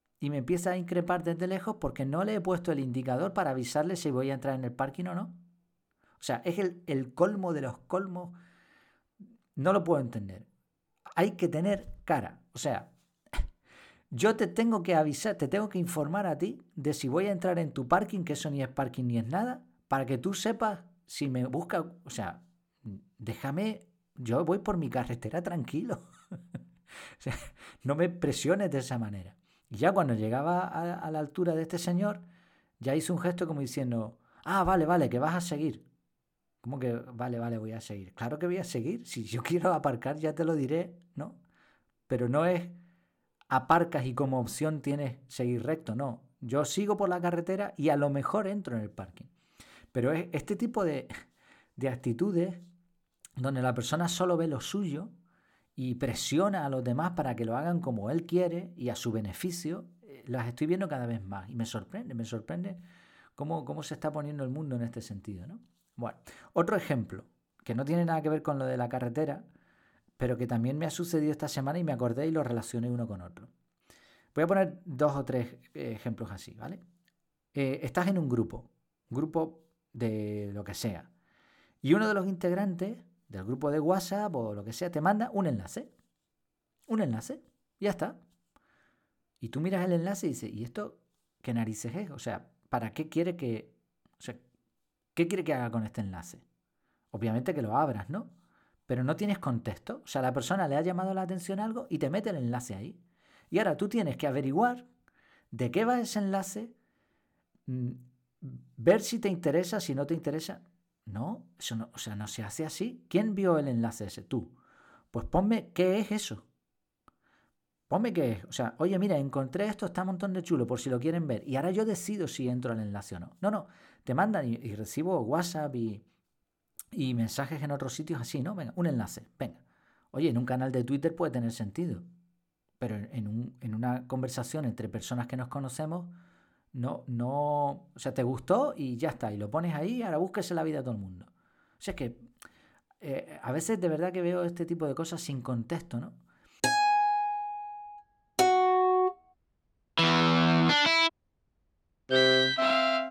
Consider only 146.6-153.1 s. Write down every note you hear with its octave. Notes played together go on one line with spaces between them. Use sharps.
G#5
F#4
E2 E3
D4
E4
C3 G6 B6
C4 E5 F5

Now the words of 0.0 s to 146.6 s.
y me empieza a increpar desde lejos porque no le he puesto el indicador para avisarle si voy a entrar en el parking o no. O sea, es el, el colmo de los colmos. No lo puedo entender. Hay que tener cara. O sea, yo te tengo que avisar, te tengo que informar a ti de si voy a entrar en tu parking, que eso ni es parking ni es nada, para que tú sepas si me busca, o sea, déjame, yo voy por mi carretera tranquilo. no me presiones de esa manera. Y ya cuando llegaba a, la altura de este señor, ya hizo un gesto como diciendo, ah, vale, vale, que vas a seguir. ¿Cómo que vale, vale, voy a seguir? Claro que voy a seguir. Si yo quiero aparcar, ya te lo diré, ¿no? Pero no es aparcas y como opción tienes seguir recto. No, yo sigo por la carretera y a lo mejor entro en el parking. Pero es este tipo de, de actitudes donde la persona solo ve lo suyo y presiona a los demás para que lo hagan como él quiere y a su beneficio, eh, las estoy viendo cada vez más y me sorprende, me sorprende cómo, cómo se está poniendo el mundo en este sentido. ¿no? Bueno, otro ejemplo que no tiene nada que ver con lo de la carretera, pero que también me ha sucedido esta semana y me acordé y lo relacioné uno con otro. Voy a poner dos o tres eh, ejemplos así, ¿vale? Eh, estás en un grupo, grupo de lo que sea, y uno de los integrantes del grupo de WhatsApp o lo que sea te manda un enlace. Un enlace, ya está. Y tú miras el enlace y dices, ¿y esto qué narices es? O sea, ¿para qué quiere que... O sea, ¿qué quiere que haga con este enlace? Obviamente que lo abras, ¿no? pero no tienes contexto. O sea, la persona le ha llamado la atención algo y te mete el enlace ahí. Y ahora tú tienes que averiguar de qué va ese enlace, mm, ver si te interesa, si no te interesa. No, eso no, o sea, no se hace así. ¿Quién vio el enlace ese? Tú. Pues ponme qué es eso. Ponme qué es. O sea, oye, mira, encontré esto, está un montón de chulo, por si lo quieren ver. Y ahora yo decido si entro al enlace o no. No, no. Te mandan y recibo WhatsApp y, y mensajes en otros sitios así, ¿no? Venga, un enlace, venga. Oye, en un canal de Twitter puede tener sentido, pero en, un, en una conversación entre personas que nos conocemos, no, no, o sea, te gustó y ya está, y lo pones ahí, ahora búsquese la vida a todo el mundo. O sea, es que eh, a veces de verdad que veo este tipo de cosas sin contexto, ¿no?